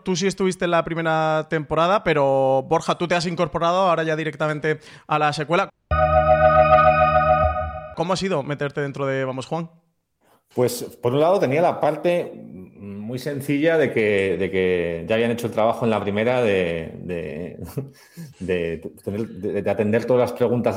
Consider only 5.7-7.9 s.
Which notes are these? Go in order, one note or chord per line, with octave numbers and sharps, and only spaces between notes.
D#2 D#5 F#5 D#6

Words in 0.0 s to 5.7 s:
tú sí estuviste en la primera temporada, pero Borja, tú te has incorporado ahora ya directamente a la secuela.